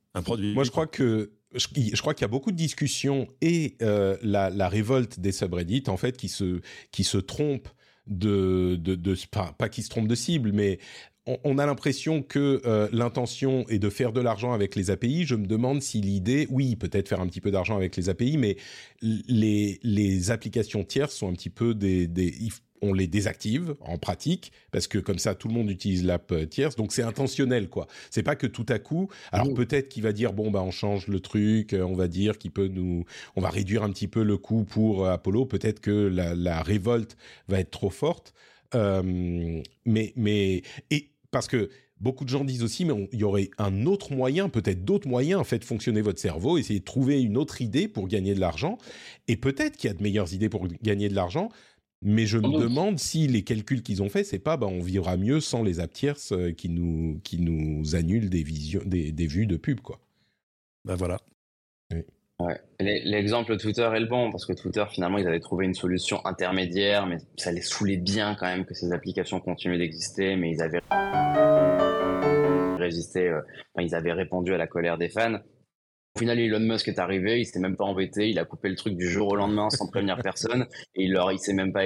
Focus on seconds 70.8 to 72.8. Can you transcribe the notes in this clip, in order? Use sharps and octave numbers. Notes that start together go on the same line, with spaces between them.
G3 G5
D2 F#5
D3 D#5
F#2
A3 D5
F#2
D3 A4
F#2